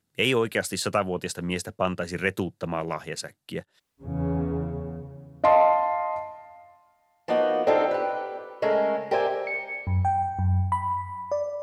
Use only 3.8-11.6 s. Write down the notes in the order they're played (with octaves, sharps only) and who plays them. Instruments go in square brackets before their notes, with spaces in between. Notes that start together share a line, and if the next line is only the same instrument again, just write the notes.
[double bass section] E2 C#3
[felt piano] D#5 F5 A5 C6
[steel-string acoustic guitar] F3 A#3 B3 D#4 F#4
C4 D4 D#4 F4 G4 A4
G4 B4
C#3 G#3 A3 C#4 A#4
G4 A#4 C5 D5 E5 G#5
[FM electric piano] C#7
F#2
G5
F#2
B5
D5